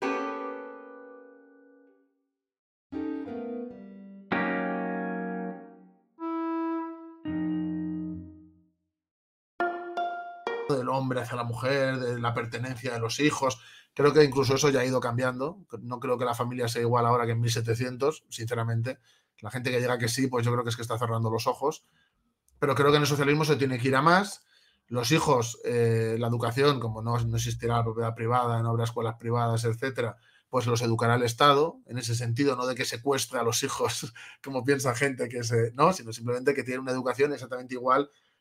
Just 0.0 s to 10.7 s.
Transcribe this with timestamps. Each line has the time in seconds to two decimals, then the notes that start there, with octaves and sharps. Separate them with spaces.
0.02 A#3 B3 C#4 G4 A4 B4
2.92 C#4 D#4 G4 A4
3.26 A3 B3 A#4 B4 F5
3.71 G3
4.32 F#3 A#3 C#4 D#4 G4
6.21 E4
7.25 F2 C3 D#4
9.60 F4
9.97 F5
10.47 A#4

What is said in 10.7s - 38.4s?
del hombre hacia la mujer, de la pertenencia de los hijos, creo que incluso eso ya ha ido cambiando. No creo que la familia sea igual ahora que en 1700, sinceramente. La gente que llega que sí, pues yo creo que es que está cerrando los ojos. Pero creo que en el socialismo se tiene que ir a más. Los hijos, eh, la educación, como no, no existirá la propiedad privada, no habrá escuelas privadas, etcétera, pues los educará el Estado, en ese sentido, no de que secuestre a los hijos, como piensa gente que se, no, sino simplemente que tiene una educación exactamente igual,